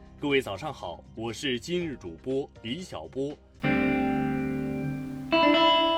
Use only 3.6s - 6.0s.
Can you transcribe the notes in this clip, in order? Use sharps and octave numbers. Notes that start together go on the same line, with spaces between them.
D2 D3 G3 C4
E4
D4
E4